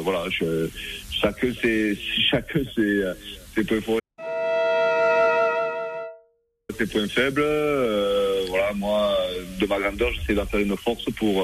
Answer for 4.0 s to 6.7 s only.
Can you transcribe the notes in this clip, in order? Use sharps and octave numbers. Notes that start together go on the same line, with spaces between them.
A#4 E5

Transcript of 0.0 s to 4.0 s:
voilà, je, chacun c'est chacun c'est ses points forts